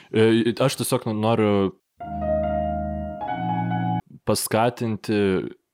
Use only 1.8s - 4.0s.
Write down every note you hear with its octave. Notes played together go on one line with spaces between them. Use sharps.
D#2 D#3 G#3 D#4 F5
D#5
F5
G#5
A#2 F3 C4 D#4 F#5
G#5
F#5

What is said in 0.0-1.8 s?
E, aš tiesiog noriu